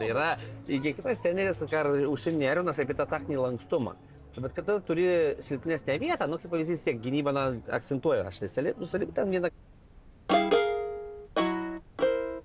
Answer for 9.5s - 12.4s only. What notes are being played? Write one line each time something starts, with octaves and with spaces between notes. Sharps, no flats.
G3 C#4 E4 G#4 F5
G#4 A#4 F5
F#3 E4 F#4 D#5
E4 A#4 C5